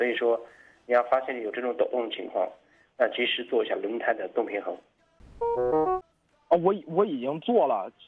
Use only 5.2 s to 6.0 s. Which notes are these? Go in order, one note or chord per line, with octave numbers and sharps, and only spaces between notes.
A#4
B2
D#3
F#4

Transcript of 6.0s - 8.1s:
啊，我我已经做了，